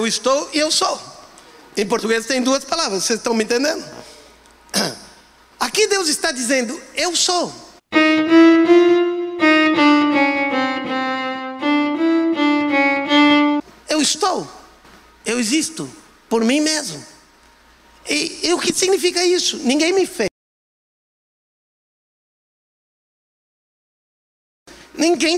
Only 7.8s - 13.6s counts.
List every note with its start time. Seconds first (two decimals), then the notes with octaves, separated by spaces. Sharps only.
7.93 D#4
8.29 E4
8.66 F4
9.40 D#4
9.76 D4
10.13 C#4
10.51 C4
10.87 C4
11.60 D4
11.97 E4
12.35 D4
12.70 C#4
13.07 D4